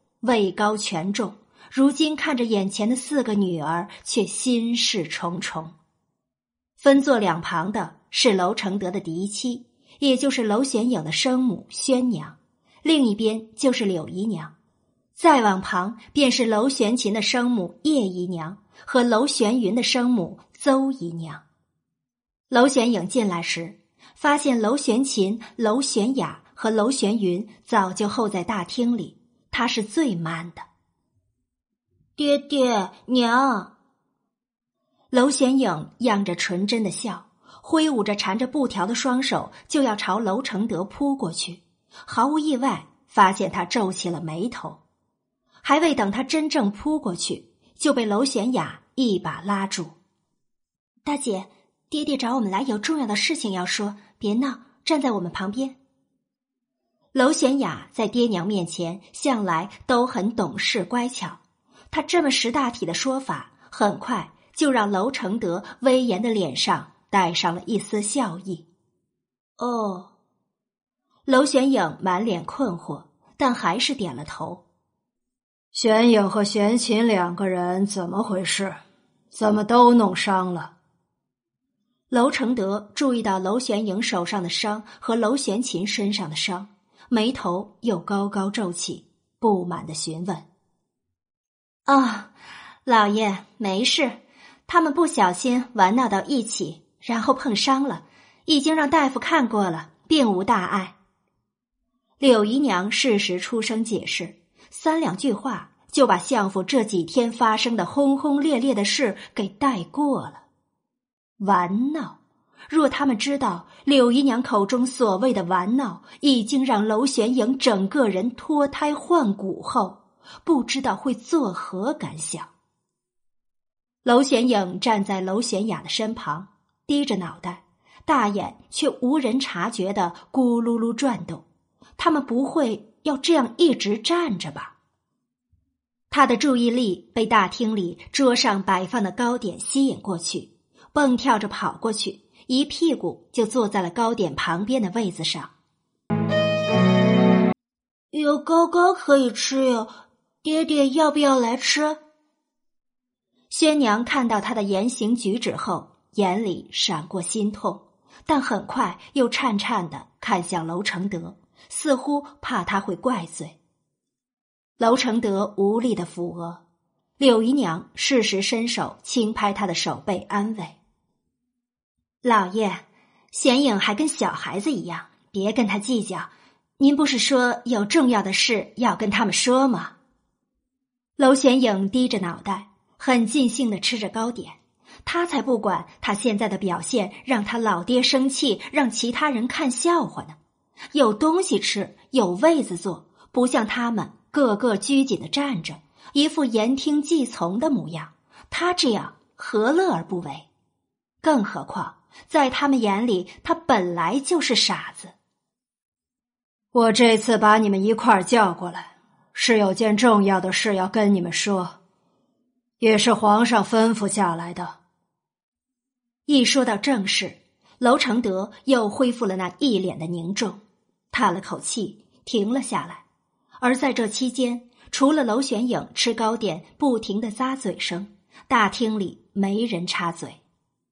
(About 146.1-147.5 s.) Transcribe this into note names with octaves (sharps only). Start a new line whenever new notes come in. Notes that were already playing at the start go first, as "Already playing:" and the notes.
Already playing: A2 E3 G#3
D#5
B2 F#3 A3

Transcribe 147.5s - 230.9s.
有糕糕可以吃哟。爹爹要不要来吃？宣娘看到他的言行举止后，眼里闪过心痛，但很快又颤颤的看向娄承德，似乎怕他会怪罪。娄承德无力的抚额，柳姨娘适时伸手轻拍他的手背，安慰：“老爷，玄影还跟小孩子一样，别跟他计较。您不是说有重要的事要跟他们说吗？”娄玄影低着脑袋，很尽兴的吃着糕点。他才不管他现在的表现让他老爹生气，让其他人看笑话呢。有东西吃，有位子坐，不像他们个个拘谨的站着，一副言听计从的模样。他这样何乐而不为？更何况在他们眼里，他本来就是傻子。我这次把你们一块儿叫过来。是有件重要的事要跟你们说，也是皇上吩咐下来的。一说到正事，娄承德又恢复了那一脸的凝重，叹了口气，停了下来。而在这期间，除了娄玄影吃糕点不停的咂嘴声，大厅里没人插嘴。